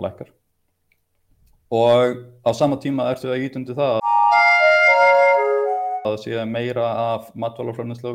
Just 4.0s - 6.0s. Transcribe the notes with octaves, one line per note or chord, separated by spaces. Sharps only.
G#5 A#5 D6
F5
D#5
C#5 A#5
G#4 C#5
F#5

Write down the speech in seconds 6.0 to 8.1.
að sé meira af matvælafræðnislega